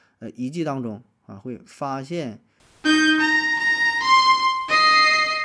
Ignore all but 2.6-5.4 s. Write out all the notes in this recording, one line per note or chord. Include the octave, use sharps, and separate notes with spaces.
D#4 G6
A#5
A#5
C6
D#5 C7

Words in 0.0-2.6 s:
呃遗迹当中啊，会发现